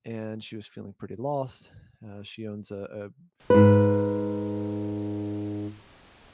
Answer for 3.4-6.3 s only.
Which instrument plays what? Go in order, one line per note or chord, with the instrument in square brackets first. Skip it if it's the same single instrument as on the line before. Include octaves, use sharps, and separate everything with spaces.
[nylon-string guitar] G#2 B4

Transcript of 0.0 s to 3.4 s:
and she was feeling pretty lost. Uh, she owns a,